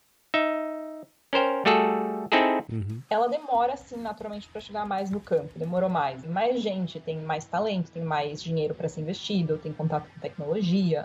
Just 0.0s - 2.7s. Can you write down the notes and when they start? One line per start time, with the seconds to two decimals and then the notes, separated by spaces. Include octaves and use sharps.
0.34 D#4 E5
1.33 C#4 A#4 C5 G5
1.65 G3 A3 F#4 G#4 A4
2.32 C4 D#4 E4 G#4 A4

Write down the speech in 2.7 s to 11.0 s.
Uhum. Ela demora, sim, naturalmente, para chegar mais no campo, demorou mais. Mais gente tem mais talento, tem mais dinheiro para ser investido, tem contato com tecnologia,